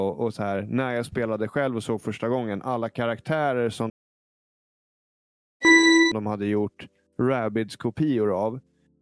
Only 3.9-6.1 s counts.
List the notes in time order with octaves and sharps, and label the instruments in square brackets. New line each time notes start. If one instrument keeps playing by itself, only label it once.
[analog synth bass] E4 [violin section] B6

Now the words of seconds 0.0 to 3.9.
Och, och så här, när jag spelade själv och såg första gången alla karaktärer som